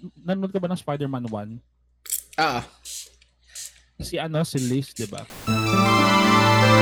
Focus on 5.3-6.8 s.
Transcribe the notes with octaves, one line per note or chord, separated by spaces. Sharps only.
A2 E6
D6
G3
C6
D4
B5
A2 A5
A2
C5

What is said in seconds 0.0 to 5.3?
nanonood ka ba ng Spider-Man 1? Ah. Si ano, si Liz, 'di ba?